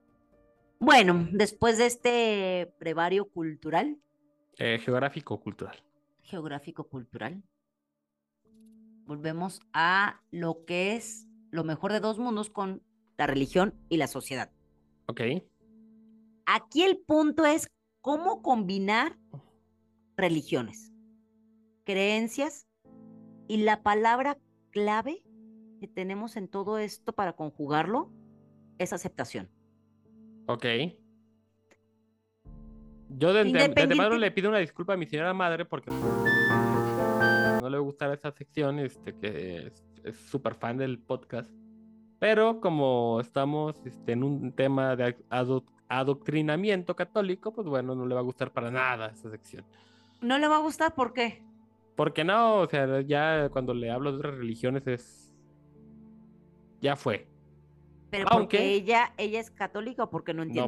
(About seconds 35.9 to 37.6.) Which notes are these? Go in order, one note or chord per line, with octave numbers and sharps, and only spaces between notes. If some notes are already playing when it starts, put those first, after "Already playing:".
Already playing: C2
A#2 G3 A#3
C2 A6
A#2 G3 A#3
A#2
A3 C4
A#2 G6
A3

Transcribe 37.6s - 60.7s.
no le gusta esa sección, este, que es súper fan del podcast. Pero como estamos este, en un tema de ado- adoctrinamiento católico, pues bueno, no le va a gustar para nada esa sección. ¿No le va a gustar? ¿Por qué? Porque no, o sea, ya cuando le hablo de otras religiones es... Ya fue. Pero Aunque- porque ella, ella es católica o porque no entiendo.